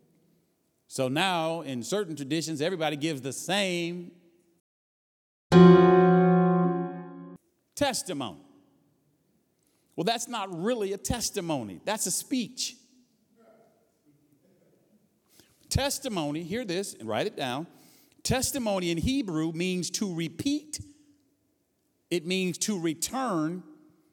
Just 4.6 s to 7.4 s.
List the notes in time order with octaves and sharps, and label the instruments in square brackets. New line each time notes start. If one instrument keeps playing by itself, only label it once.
[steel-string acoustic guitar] F3 C#4 F#4